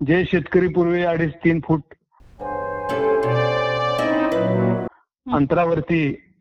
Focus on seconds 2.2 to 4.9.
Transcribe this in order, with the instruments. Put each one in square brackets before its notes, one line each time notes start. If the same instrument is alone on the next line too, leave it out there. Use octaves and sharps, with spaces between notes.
[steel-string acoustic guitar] E2 G2 [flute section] C5 C#5 G#5
[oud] G2 E4 A4 [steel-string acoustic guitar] C#4 G4
[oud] B2 [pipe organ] D5
[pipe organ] C4 D#4 [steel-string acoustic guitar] C#4 D#5 [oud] E4 E5
[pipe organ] A#2 F#3 [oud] B4 [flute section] E5